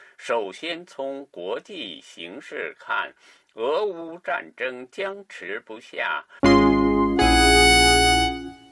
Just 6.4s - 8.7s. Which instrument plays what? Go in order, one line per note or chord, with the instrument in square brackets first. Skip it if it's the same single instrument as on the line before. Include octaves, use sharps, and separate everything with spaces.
[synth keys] G#1 G#3 C6 [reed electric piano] C#4 F4
[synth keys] A#1 E4 G#4 [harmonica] F#5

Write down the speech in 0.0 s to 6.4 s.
首先从国际形势看。俄乌战争僵持不下，